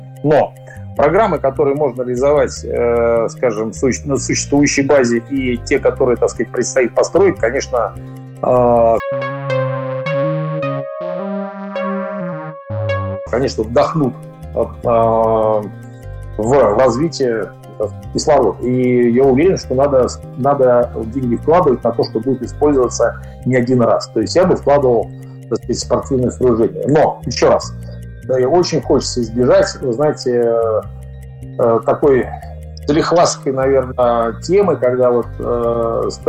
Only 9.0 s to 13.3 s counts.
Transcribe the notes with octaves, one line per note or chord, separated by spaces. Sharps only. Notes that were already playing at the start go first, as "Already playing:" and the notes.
Already playing: C#5
C3
C#5
C#3
C3 C5
D#3 C#5
C#3
D#3
C#3 D#5
F3
G3
C#5
F3
D#3
G#2
G2 C#5